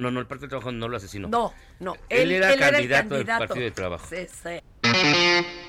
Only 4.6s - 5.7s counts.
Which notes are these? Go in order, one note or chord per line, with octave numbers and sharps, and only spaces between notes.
A#2
F#3
D3
F3